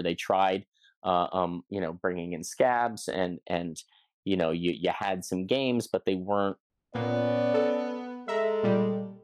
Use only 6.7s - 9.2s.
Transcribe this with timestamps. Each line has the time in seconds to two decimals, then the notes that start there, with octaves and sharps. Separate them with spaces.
6.95 A#2 B3 C#4 D5
7.54 A4
8.28 G#3 A4 E5 A#5
8.63 A#2 G3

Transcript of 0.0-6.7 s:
They tried, uh, um, you know, bringing in scabs and and you know you you had some games, but they weren't.